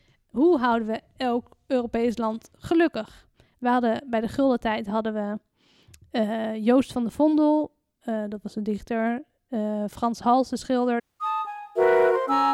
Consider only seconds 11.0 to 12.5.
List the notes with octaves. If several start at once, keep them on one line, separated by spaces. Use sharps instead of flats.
A5 D#6
G#5
F#4 A#4 B4 E5
C5 C6
C#4 G#5 A#5 E6